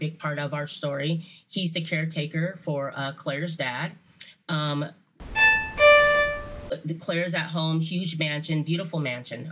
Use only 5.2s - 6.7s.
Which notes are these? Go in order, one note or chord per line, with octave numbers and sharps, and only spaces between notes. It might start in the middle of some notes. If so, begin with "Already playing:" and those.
A5
D5